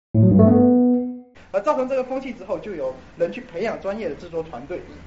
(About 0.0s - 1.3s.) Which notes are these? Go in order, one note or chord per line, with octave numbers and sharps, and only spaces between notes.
A2
F#3
G2
A3
B3